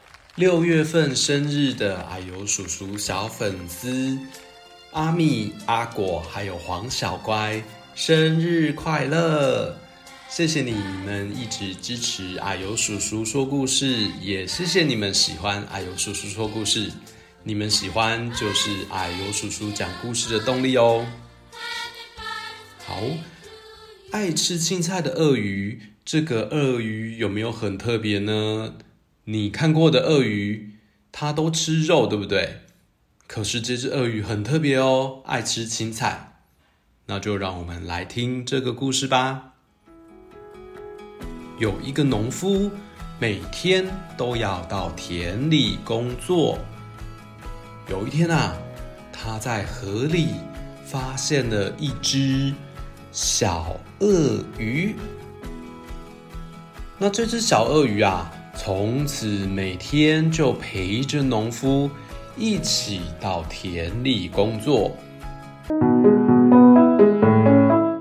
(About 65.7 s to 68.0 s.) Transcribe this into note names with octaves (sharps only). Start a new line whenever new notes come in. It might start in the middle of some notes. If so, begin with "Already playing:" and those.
Already playing: D#4
B2
G#3
B2
B3
E4
G#3
A2
C#4
E4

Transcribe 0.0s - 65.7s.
六月份生日的矮油叔叔小粉丝阿密、阿果还有黄小乖。生日快乐！谢谢你们一直支持阿尤叔叔说故事，也谢谢你们喜欢阿尤叔叔说故事。你们喜欢就是阿尤叔叔讲故事的动力哦。好，爱吃青菜的鳄鱼，这个鳄鱼有没有很特别呢？你看过的鳄鱼，它都吃肉，对不对？可是这只鳄鱼很特别哦，爱吃青菜。那就让我们来听这个故事吧。有一个农夫，每天都要到田里工作。有一天啊，他在河里发现了一只小鳄鱼。那这只小鳄鱼啊，从此每天就陪着农夫一起到田里工作。